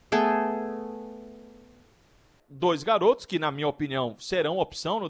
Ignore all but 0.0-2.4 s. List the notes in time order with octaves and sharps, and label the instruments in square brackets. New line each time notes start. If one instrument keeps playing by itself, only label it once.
[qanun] A3 B3 G#4 A4